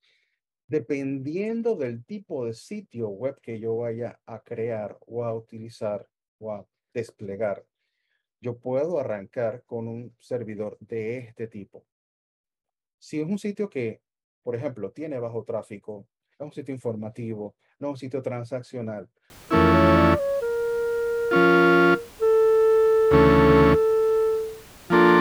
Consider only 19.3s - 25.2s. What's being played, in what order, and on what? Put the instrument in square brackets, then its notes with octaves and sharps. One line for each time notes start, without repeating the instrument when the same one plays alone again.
[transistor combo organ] F2 E3 A3 C#4 E4 [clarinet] A#4
[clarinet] C#5
D5
C#5
A#4
[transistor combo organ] F3 C#4 F4
[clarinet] A4
[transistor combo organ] D2 C#3 E3 A3 C#4
[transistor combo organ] F3 A#3 D4 A4 [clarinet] F4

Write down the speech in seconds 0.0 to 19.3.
Dependiendo del tipo de sitio web que yo vaya a crear o a utilizar o a desplegar, yo puedo arrancar con un servidor de este tipo. Si es un sitio que, por ejemplo, tiene bajo tráfico, es un sitio informativo, no es un sitio transaccional,